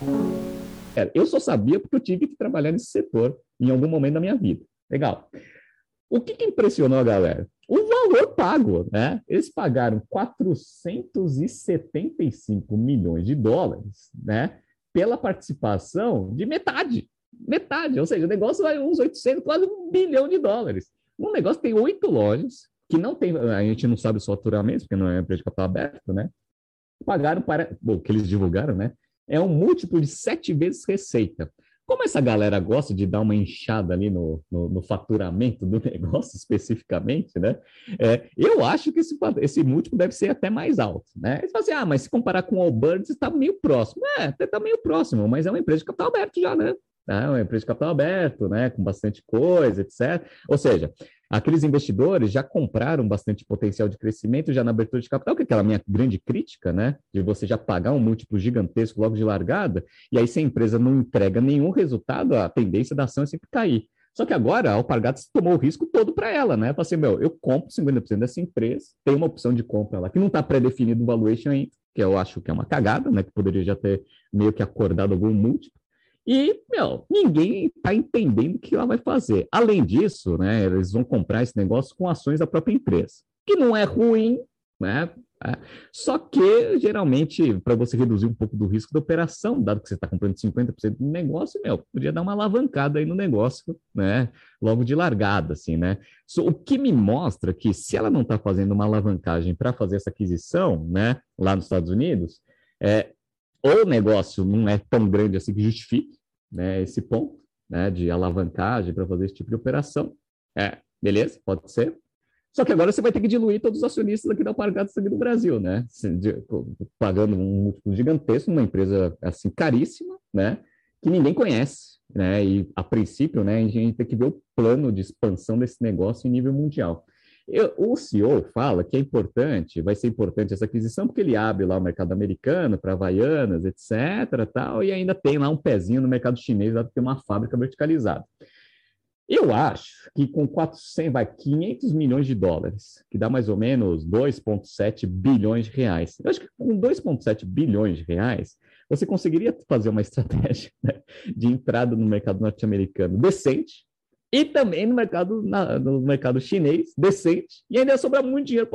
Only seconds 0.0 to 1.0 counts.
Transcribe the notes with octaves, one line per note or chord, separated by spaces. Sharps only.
C#3
C#4
A3
F#3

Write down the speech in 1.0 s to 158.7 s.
era. Eu só sabia porque eu tive que trabalhar nesse setor em algum momento da minha vida. Legal. O que, que impressionou a galera? O valor pago, né? Eles pagaram 475 milhões de dólares, né? Pela participação de metade. Metade, ou seja, o negócio vai uns 800, quase um bilhão de dólares. Um negócio tem oito lojas, que não tem, a gente não sabe os faturamentos, porque não é empresa de capital aberto, né? Pagaram para, o que eles divulgaram, né? É um múltiplo de sete vezes receita. Como essa galera gosta de dar uma inchada ali no, no, no faturamento do negócio especificamente, né? É, eu acho que esse, esse múltiplo deve ser até mais alto, né? Eles falam assim, ah, mas se comparar com o Allbirds, está meio próximo. É, até está meio próximo, mas é uma empresa de capital aberto já, né? É uma empresa de capital aberto, né? Com bastante coisa, etc. Ou seja, aqueles investidores já compraram bastante potencial de crescimento já na abertura de capital, que é aquela minha grande crítica, né? De você já pagar um múltiplo gigantesco logo de largada, e aí se a empresa não entrega nenhum resultado, a tendência da ação é sempre cair. Só que agora a Alpargatas tomou o risco todo para ela, né? Falei assim, meu, eu compro 50% dessa empresa, tem uma opção de compra lá, que não está pré-definido o valuation ainda, que eu acho que é uma cagada, né? Que poderia já ter meio que acordado algum múltiplo. E, meu, ninguém está entendendo o que ela vai fazer. Além disso, né, eles vão comprar esse negócio com ações da própria empresa, que não é ruim, né? É. Só que, geralmente, para você reduzir um pouco do risco da operação, dado que você está comprando 50% do negócio, meu, podia dar uma alavancada aí no negócio, né? Logo de largada, assim, né? So, o que me mostra que se ela não está fazendo uma alavancagem para fazer essa aquisição, né, lá nos Estados Unidos, é, o negócio não é tão grande assim que justifique, né, esse ponto né, de alavancagem para fazer esse tipo de operação. É, beleza, pode ser. Só que agora você vai ter que diluir todos os acionistas aqui da Alpargatas aqui do Brasil, né? Pagando um múltiplo gigantesco numa empresa assim caríssima, né? Que ninguém conhece, né? E a princípio, né, a gente tem que ver o plano de expansão desse negócio em nível mundial. Eu, o CEO fala que é importante, vai ser importante essa aquisição, porque ele abre lá o mercado americano para Havaianas, etc. Tal, e ainda tem lá um pezinho no mercado chinês, lá tem uma fábrica verticalizada. Eu acho que com 400, vai, 500 milhões de dólares, que dá mais ou menos 2,7 bilhões de reais. Eu acho que com 2,7 bilhões de reais, você conseguiria fazer uma estratégia né, de entrada no mercado norte-americano decente, e também no mercado, na, no mercado chinês, decente, e ainda sobra muito dinheiro para